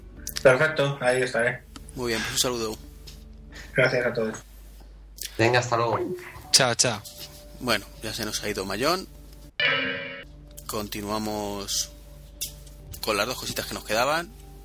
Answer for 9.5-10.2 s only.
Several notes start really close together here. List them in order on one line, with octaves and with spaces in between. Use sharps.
D5 B4 C#5 C4 A#4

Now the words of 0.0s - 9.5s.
Perfecto, ahí estaré. Muy bien, pues un saludo. Gracias a todos. Venga, hasta luego. Chao, chao. Bueno, ya se nos ha ido Mayón.